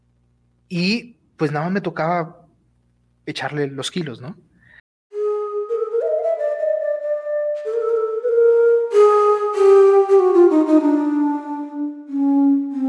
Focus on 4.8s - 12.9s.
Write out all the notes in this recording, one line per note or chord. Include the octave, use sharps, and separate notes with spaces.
G#4
A#4
A4
A#4
E5
D#5
F5
E5
D5
D#5
D5
D5
A4
A#4
A4
A#4
A4
B4
A#4
G#4
G4
G4
F#4
F4
D#4
D#4
D4
C#4
C4